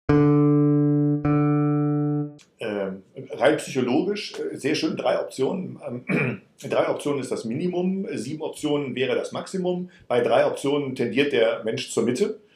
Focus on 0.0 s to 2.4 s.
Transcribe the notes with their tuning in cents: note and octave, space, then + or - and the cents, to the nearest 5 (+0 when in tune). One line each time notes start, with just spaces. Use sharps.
D3 -5
D3 +5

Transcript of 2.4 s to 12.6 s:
Ähm, rein psychologisch, äh, sehr schön, drei Optionen. Ähm, drei Optionen ist das Minimum, sieben Optionen wäre das Maximum. Bei drei Optionen tendiert der Mensch zur Mitte.